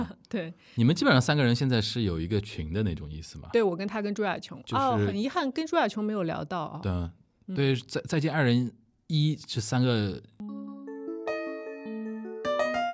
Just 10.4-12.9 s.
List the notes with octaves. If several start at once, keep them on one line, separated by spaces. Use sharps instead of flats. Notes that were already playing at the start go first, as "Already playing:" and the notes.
Already playing: G#3
C#4
C#4
A4
E4
A4 D#5
C#4
A4
A3
A4
F#4
B3 D5
D#5
B3
F5